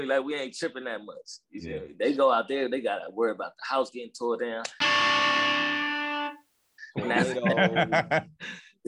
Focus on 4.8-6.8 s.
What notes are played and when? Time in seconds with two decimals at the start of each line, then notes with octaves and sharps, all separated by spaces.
4.81 D4 C#5